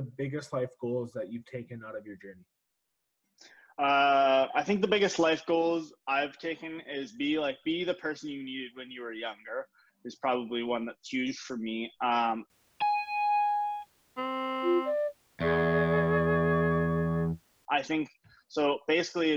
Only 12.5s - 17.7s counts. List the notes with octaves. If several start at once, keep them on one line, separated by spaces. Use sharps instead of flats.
G#5
C4
F4
D5
E2 G#4 D5 C#6